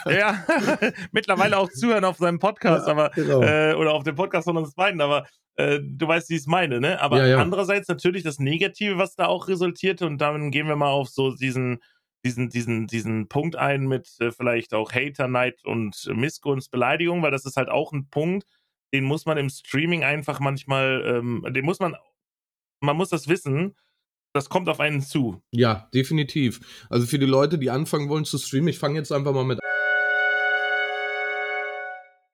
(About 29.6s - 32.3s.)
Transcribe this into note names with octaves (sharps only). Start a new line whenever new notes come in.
G#4 C#5 D5 F#5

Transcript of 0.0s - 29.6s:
ja, mittlerweile auch zuhören auf seinem Podcast, aber genau. äh, oder auf dem Podcast von uns beiden, aber äh, du weißt, wie ich es meine, ne? Aber Ja, ja. andererseits natürlich das Negative, was da auch resultierte, und dann gehen wir mal auf so diesen, diesen, diesen, diesen Punkt ein mit äh, vielleicht auch Hater, Neid und Missgunst, Beleidigung, weil das ist halt auch ein Punkt, den muss man im Streaming einfach manchmal, ähm, den muss man, man muss das wissen, das kommt auf einen zu. Ja, definitiv. Also für die Leute, die anfangen wollen zu streamen, ich fange jetzt einfach mal mit